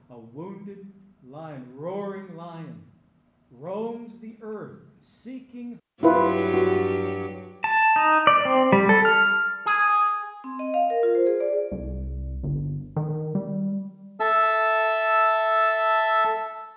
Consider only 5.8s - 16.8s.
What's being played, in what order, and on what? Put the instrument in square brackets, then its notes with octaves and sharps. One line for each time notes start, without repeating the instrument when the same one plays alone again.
[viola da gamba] G2 F#3 G4 [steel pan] E4 F4 B4
[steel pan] F#4
[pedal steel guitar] A5
D#4
D5
C4
G3
A4
F6
[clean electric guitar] G#4
[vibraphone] C4
D#5
F5
A#4
F4
C5
G#4
D5
[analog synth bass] C2
G1
D#3
G3
[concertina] A4 E5 A5 E6